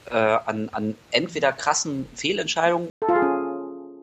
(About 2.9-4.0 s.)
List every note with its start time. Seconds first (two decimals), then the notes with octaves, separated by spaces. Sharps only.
3.02 A4
3.09 F4
3.15 G#4
3.22 C#4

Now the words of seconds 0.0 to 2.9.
äh, an, an entweder krassen Fehlentscheidungen,